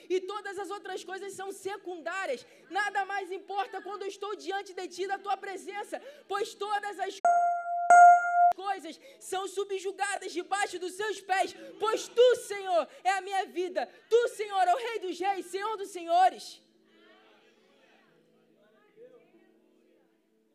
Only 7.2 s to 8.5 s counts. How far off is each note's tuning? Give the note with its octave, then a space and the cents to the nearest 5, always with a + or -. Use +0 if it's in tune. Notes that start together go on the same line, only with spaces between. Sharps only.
F5 -5
F5 +10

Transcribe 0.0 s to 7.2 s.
E todas as outras coisas são secundárias. Nada mais importa quando eu estou diante de ti, da tua presença, pois todas as